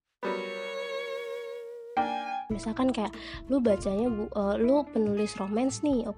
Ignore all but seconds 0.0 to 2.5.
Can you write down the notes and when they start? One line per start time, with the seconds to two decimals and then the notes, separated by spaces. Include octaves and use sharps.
0.23 F#3 G3 B3 A#4 C#5
1.97 A#3 D4 G5 G#5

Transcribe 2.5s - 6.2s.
Misalkan kayak lu bacanya bu, uh, lu penulis romance nih oke.